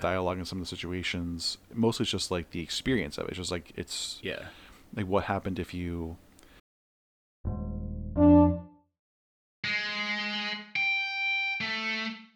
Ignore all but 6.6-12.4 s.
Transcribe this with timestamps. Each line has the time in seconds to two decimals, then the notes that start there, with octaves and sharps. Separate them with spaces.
7.45 D#1 G#2
8.16 F2 D4
9.64 G#3
10.76 G5
11.61 A3